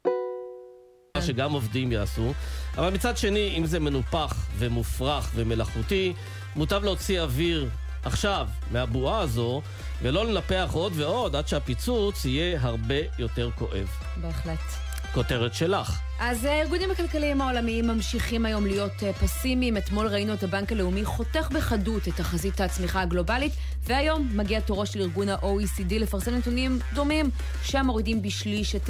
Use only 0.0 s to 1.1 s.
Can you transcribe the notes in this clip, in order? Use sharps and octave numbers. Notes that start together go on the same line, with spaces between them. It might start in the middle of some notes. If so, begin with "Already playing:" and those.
F#4 B4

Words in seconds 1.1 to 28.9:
כן. שגם עובדים יעשו? אבל מצד שני, אם זה מנופח ומופרך ומלאכותי, מוטב להוציא אוויר עכשיו מהבועה הזו, ולא לנפח עוד ועוד עד שהפיצוץ יהיה הרבה יותר כואב. בהחלט. כותרת שלך. אז הארגונים הכלכליים העולמיים ממשיכים היום להיות אה, פסימיים. אתמול ראינו את הבנק הלאומי חותך בחדות את תחזית הצמיחה הגלובלית, והיום מגיע תורו של ארגון ה-OECD לפרסם נתונים דומים, שם מורידים בשליש את